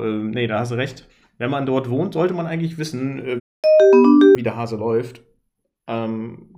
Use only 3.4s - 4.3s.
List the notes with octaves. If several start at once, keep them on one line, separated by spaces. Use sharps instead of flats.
D#5
G4
B3
D4
G4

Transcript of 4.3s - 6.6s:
wie der Hase läuft. Ähm,